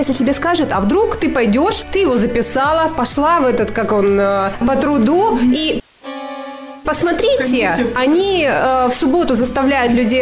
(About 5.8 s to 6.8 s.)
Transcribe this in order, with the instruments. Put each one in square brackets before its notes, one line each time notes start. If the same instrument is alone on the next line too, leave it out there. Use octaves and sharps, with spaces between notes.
[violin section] C4 C#4 D5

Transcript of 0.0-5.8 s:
если тебе скажет, а вдруг ты пойдешь, ты его записала, пошла в этот, как он, э, по труду, и